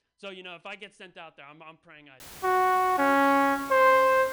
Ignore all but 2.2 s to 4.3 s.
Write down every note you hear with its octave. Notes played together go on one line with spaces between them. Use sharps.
F#4
C#4
C5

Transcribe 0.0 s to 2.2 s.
so you know, if I get sent out there, I'm, I'm praying I